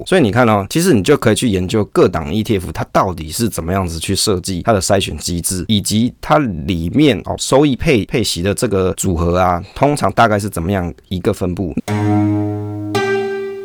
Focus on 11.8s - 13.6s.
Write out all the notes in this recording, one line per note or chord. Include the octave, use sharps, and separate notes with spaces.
G#2
G4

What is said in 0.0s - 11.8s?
所以你看哦，其实你就可以去研究各档 ETF，它到底是怎么样子去设计它的筛选机制，以及它里面哦收益配配息的这个组合啊，通常大概是怎么样一个分布。